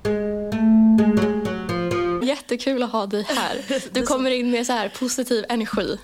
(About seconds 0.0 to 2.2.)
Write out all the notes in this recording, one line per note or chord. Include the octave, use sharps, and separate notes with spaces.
G#3
A3
G#3
F#3
G#3
F#3
F3
F3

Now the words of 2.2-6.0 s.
Jättekul att ha dig här. Du kommer in med så här positiv energi.